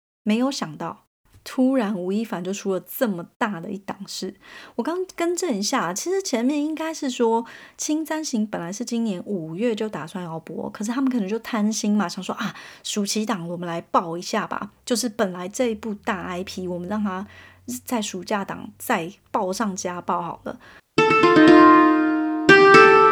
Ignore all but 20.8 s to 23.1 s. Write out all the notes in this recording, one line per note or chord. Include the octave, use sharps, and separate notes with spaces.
A4
A4
F4
D#4
F4
G4
A4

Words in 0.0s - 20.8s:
没有想到。突然，吴亦凡就出了这么大的一档事。我刚更正一下，其实前面应该是说《青簪行》本来是今年五月就打算要播，可是他们可能就贪心嘛，想说啊，暑期档我们来报一下吧。就是本来这一部大 IP，我们让它 在暑假档再报上加报好了。